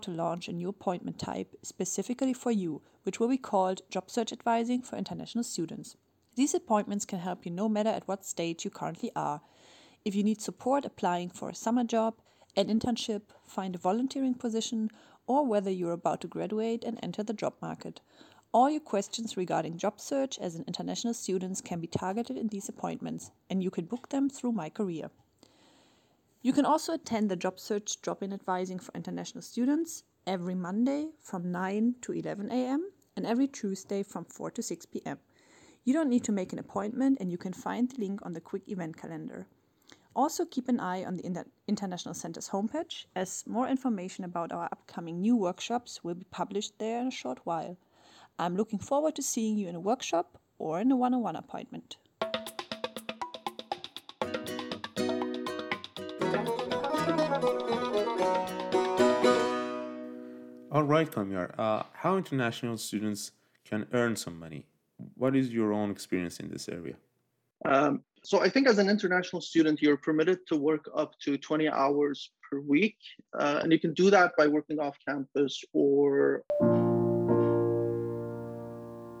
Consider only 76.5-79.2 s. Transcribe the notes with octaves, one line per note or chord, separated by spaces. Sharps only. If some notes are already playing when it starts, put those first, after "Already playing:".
Already playing: D5
A#2 F3 D4 F4
A#2 A#3 D4 F4